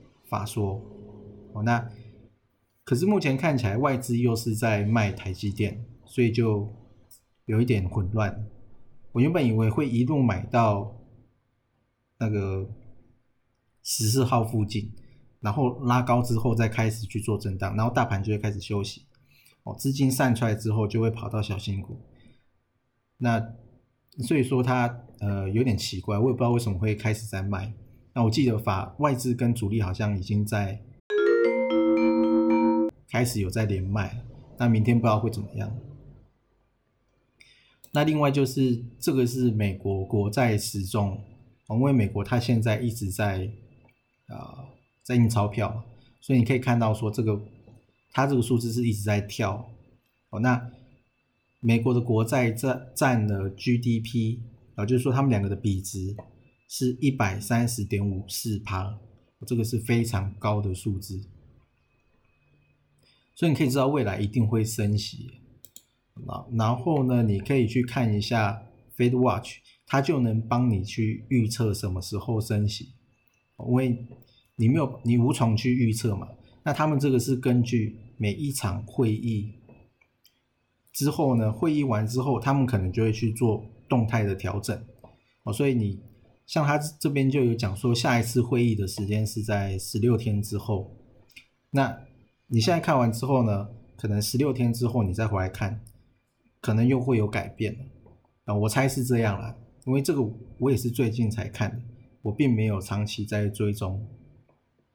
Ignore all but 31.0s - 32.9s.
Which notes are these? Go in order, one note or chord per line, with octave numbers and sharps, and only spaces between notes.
G#4
F4
A#4
A#3 C5
E4
A#3
E4
A#3